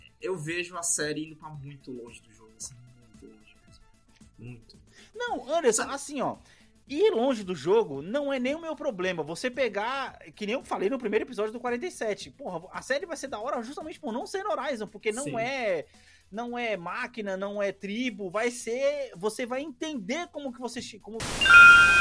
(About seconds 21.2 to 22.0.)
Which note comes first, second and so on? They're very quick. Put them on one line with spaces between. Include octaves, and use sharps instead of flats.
F7 G6 F6 D#7